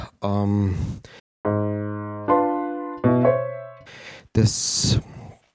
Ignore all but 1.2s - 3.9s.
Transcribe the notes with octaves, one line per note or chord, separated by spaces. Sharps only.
G#2
D4 F4 B4 C6
B2 E4
C5 C#5 E5